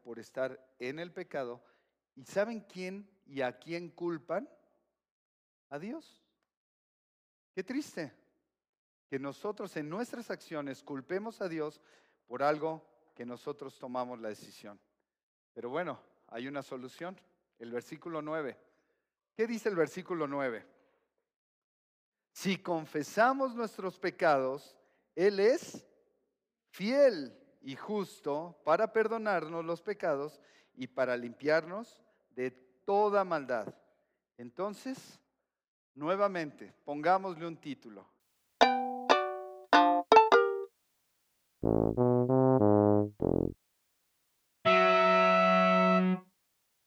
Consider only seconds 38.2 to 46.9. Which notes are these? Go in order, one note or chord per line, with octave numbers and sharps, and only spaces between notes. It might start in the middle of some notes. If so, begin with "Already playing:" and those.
B3 G5
F#4 D5
F3 D4
A4 A5
G4 A#4
A1
B2
C3
G#2
F1
F#3 E5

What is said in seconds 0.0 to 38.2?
por estar en el pecado y ¿saben quién y a quién culpan? A Dios. Qué triste que nosotros en nuestras acciones culpemos a Dios por algo que nosotros tomamos la decisión. Pero bueno, hay una solución. El versículo 9. ¿Qué dice el versículo 9? Si confesamos nuestros pecados, Él es fiel y justo para perdonarnos los pecados y para limpiarnos de toda maldad. Entonces, nuevamente, pongámosle un título